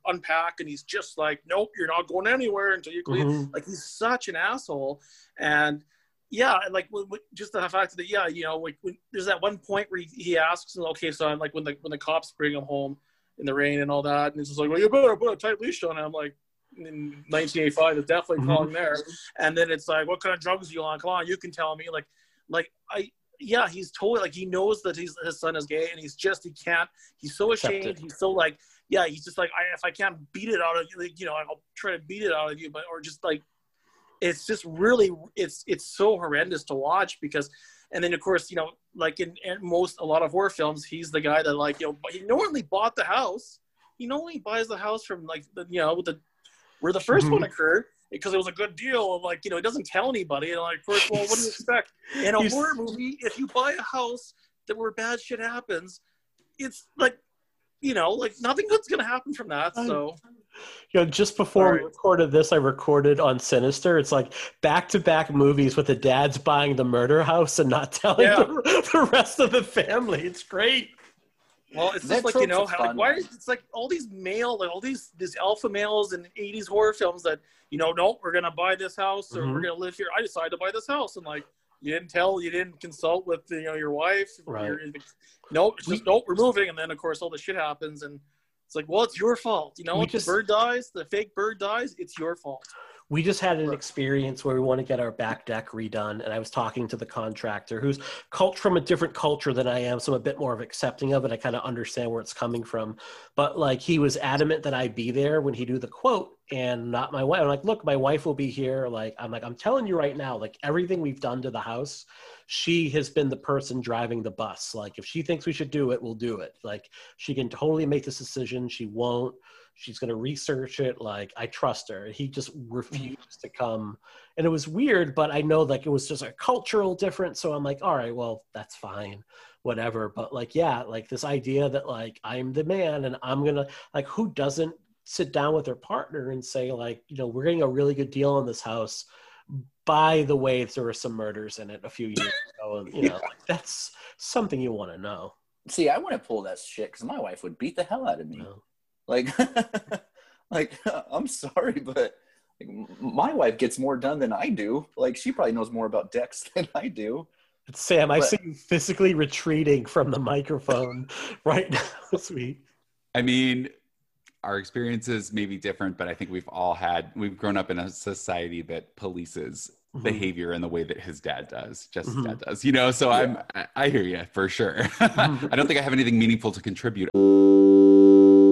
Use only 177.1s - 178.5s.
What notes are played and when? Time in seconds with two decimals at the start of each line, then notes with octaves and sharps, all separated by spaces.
177.15 G2